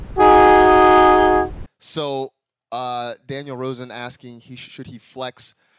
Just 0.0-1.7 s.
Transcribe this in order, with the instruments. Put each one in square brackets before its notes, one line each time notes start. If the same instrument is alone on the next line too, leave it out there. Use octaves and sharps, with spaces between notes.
[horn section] D#4 F#4 G#4